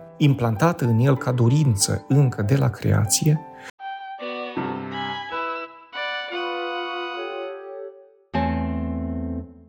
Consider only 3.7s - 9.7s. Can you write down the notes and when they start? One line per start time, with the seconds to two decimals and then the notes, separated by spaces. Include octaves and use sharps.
3.81 G5
4.20 B3 F#4 D5
4.57 G2 C3 A4
4.92 G#5 B5 G#6
5.32 E4 B4 E6
5.92 D5 F#5 B5
6.31 F4 B4 F#5 B5 C#6 D#6
7.16 G4 A4 C#5
8.33 E2 A3 C4 C#5 G#5 A5